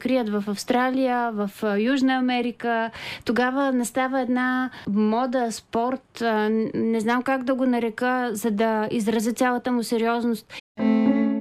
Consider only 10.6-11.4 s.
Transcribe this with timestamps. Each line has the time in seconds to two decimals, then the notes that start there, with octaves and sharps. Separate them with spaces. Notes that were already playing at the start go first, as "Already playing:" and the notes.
10.78 A3 C4
11.06 C#4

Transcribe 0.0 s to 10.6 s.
крият в Австралия, в Южна Америка. Тогава настава става една мода, спорт, не знам как да го нарека, за да изразя цялата му сериозност.